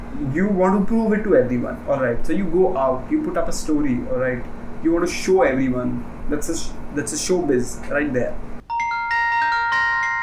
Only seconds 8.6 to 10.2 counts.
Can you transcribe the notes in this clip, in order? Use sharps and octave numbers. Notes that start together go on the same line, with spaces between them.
A#5
C7
F6
A#5 A#6
A#5
G6
F6
C6 A#6
C6
C7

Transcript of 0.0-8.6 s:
you want to prove it to everyone all right so you go out you put up a story all right you want to show everyone that's a that's a showbiz right there